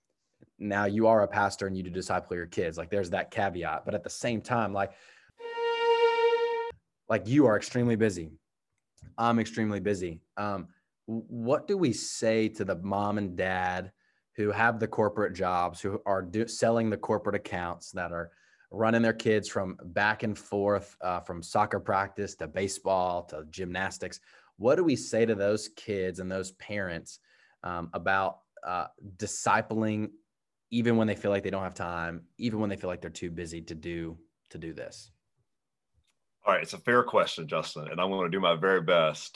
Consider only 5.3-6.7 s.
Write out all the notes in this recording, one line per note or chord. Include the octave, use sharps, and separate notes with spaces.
A#4